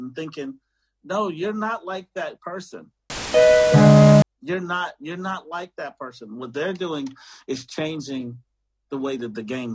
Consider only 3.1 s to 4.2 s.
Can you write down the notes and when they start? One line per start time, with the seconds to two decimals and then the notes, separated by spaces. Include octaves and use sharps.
3.34 B4 D#5
3.74 D3 G#3